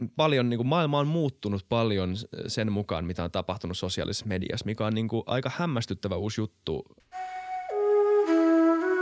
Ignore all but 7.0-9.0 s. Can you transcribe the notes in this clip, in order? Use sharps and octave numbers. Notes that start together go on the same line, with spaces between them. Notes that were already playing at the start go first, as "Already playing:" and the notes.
F#5
G#4
E4
F#4